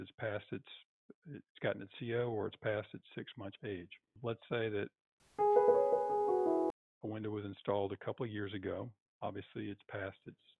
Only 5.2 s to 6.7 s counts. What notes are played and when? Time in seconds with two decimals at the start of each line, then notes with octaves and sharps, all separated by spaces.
5.38 G#4
5.56 B4
5.68 B4
5.74 C#5
5.92 B4
6.09 G#4
6.28 F#4
6.46 E4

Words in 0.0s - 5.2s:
it's past its it's gotten its CO or it's past its six month age. Let's say that